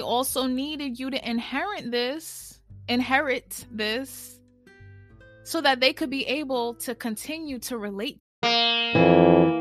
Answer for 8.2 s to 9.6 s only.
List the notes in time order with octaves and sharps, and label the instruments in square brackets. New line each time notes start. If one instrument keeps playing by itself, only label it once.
[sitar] A#3
[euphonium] F2 [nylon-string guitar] E3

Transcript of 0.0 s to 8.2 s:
also needed you to inherit this, inherit this, so that they could be able to continue to relate